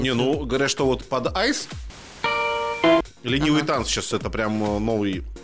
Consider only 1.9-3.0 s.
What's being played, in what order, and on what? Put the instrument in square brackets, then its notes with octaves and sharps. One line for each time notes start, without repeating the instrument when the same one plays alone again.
[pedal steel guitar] A#4 D5
[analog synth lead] E3 [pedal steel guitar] F4 C6